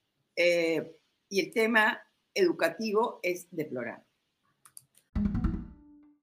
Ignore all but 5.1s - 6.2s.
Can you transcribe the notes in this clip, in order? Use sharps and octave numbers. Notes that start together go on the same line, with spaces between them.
G#3
F4
B3
E4
D4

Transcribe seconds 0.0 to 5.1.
eh, y el tema educativo es deplorable.